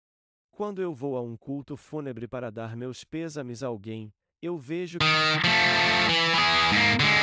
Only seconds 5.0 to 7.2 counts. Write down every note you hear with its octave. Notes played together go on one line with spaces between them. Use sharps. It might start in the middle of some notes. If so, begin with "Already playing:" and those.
D#3
F3 A3
E3
E3 G#4
G#2 A#3
D3 G#3